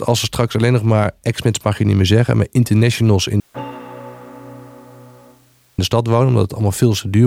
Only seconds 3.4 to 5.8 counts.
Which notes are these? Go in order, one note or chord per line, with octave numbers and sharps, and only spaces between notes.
B1 B2 C#4 A5 F7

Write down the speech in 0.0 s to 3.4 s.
als er straks alleen nog maar expats mag je niet meer zeggen, maar internationals in